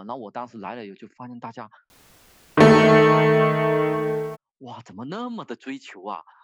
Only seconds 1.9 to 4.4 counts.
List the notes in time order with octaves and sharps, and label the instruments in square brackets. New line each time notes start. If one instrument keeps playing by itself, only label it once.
[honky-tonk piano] D#3 A3